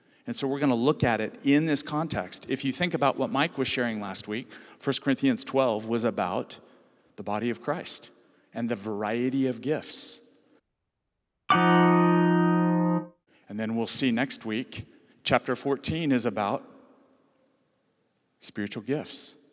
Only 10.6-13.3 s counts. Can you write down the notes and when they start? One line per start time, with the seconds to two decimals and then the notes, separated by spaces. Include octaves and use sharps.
11.50 F3 D#4 F#5 D6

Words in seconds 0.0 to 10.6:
And so we're going to look at it in this context. If you think about what Mike was sharing last week, 1 Corinthians 12 was about the body of Christ and the variety of gifts.